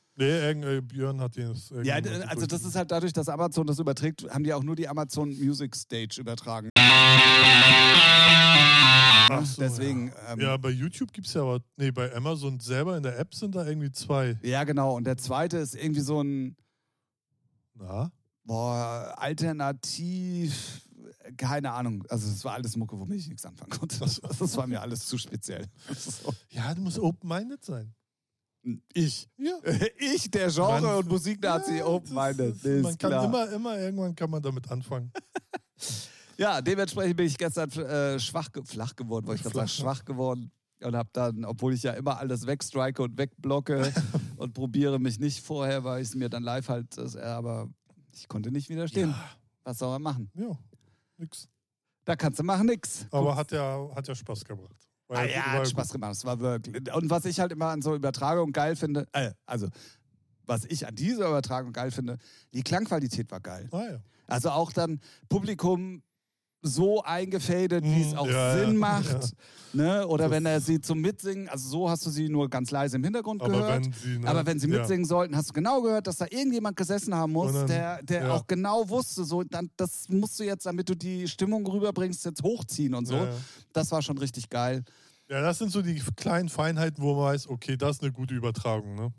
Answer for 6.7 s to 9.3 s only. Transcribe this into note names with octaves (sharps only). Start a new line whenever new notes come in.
B2
C3
C3
C3
B2
C3
C3
F3
E3
E3
D3
C3
A2